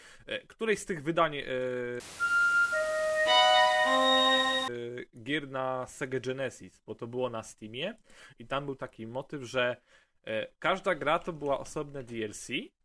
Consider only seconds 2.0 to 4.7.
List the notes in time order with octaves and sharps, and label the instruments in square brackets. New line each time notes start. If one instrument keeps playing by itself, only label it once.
[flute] F6
D#5
[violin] F#5 B5
C4 A#6